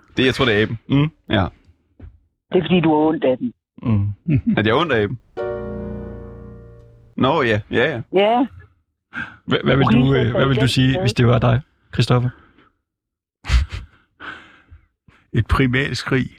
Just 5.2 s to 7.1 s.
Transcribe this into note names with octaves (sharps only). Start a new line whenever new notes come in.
A#1 F2 G#3 F#4 A#4 D5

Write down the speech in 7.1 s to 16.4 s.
Nå, ja. Ja, ja. Ja, Hvad, hvad, vil du, øh, hvad vil du sige, hvis det var dig, Christoffer? Et privat skrig.